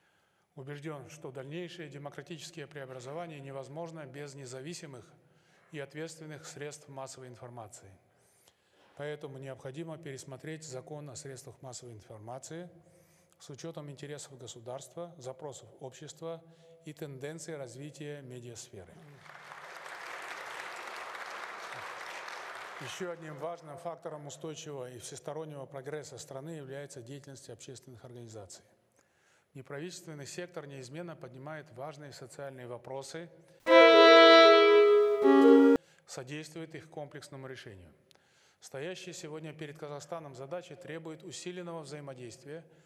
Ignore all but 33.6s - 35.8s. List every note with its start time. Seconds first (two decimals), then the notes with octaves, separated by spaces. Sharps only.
33.68 E4 C5
33.81 A#4
33.94 G#4
34.08 A#4
34.45 G#4
35.23 C#4 G4
35.43 A#4